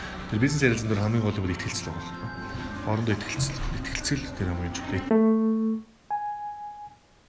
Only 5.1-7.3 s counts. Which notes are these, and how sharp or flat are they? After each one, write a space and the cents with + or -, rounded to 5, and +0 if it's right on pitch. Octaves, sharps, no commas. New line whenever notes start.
A3 +10
G#5 +0